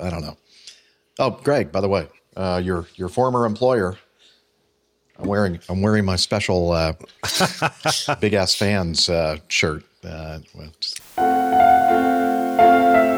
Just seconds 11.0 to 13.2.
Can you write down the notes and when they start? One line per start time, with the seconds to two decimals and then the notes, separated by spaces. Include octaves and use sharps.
11.17 A3 C4 F4 F#5
11.52 F#5
11.60 F5
11.68 F#5
11.88 A3 C4 F4
12.59 A3 C4 F4 F5
12.94 E5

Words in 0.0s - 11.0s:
I don't know. Oh, Greg, by the way, uh, your your former employer. I'm wearing I'm wearing my special uh, big ass fans uh, shirt. Uh, with just